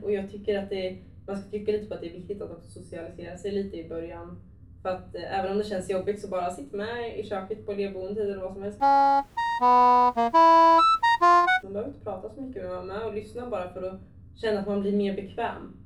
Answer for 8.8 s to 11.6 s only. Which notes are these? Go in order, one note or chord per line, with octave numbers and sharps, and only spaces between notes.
C#4
A#5
B3
A#3
E4
E6
A#5
F4
F#5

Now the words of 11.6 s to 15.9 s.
Man behöver inte prata så mycket, men vara med och lyssna bara för att känna att man blir mer bekväm.